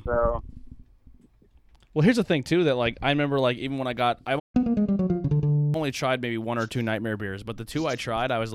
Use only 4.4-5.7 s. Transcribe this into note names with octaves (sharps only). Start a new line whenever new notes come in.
B3
A#3
G#3
G3
F#3
F3
C#3
D3
D3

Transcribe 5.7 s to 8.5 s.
only tried maybe one or two nightmare beers, but the two I tried I was